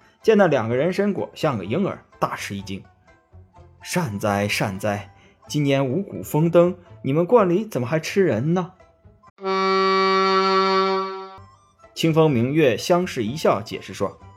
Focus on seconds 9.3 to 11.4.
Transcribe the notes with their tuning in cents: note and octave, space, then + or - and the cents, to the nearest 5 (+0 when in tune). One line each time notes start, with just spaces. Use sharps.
G3 -40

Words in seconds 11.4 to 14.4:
清风明月相视一笑，解释说